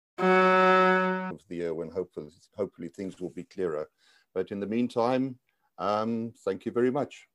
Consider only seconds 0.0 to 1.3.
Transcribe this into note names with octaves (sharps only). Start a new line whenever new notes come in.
F#3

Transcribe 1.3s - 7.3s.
of the year when hopefully, hopefully things will be clearer. But in the meantime, um, thank you very much